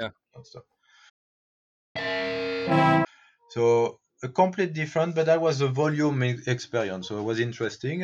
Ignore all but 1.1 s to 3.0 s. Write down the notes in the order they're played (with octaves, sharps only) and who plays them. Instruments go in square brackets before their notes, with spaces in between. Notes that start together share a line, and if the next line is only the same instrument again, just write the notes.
[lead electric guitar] A#4 E5
[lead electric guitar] D#3 F#3 [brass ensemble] C4 E4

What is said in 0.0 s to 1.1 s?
yeah. non-stop.